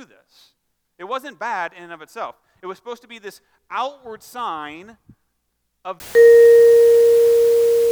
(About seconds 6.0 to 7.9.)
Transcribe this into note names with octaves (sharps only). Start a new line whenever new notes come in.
A#4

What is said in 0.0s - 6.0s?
this. It wasn't bad in and of itself, it was supposed to be this outward sign of